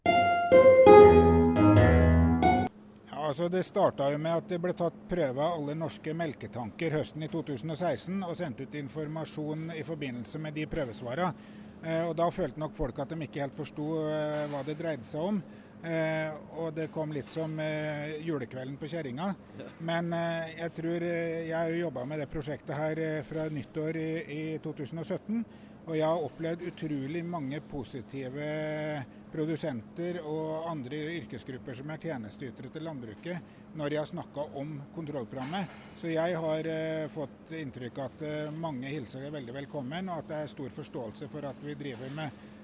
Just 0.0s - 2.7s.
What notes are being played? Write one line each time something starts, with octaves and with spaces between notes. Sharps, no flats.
F5
C5
G#4
E2
G#2
E2
F#5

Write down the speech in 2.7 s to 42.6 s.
Ja, altså Det starta med at det ble tatt prøve av alle norske melketanker høsten i 2016, og sendt ut informasjon i forbindelse med de prøvesvarene. Eh, og Da følte nok folk at de ikke helt forsto eh, hva det dreide seg om. Eh, og det kom litt som julekvelden på kjerringa. Men jeg tror jeg har jobba med det prosjektet her fra nyttår i 2017. Og jeg har opplevd utrolig mange positive produsenter og andre yrkesgrupper som er tjenesteytere til landbruket, når jeg har snakka om kontrollprogrammet. Så jeg har eh, fått inntrykk av at eh, mange hilser det veldig velkommen, og at det er stor forståelse for at vi driver med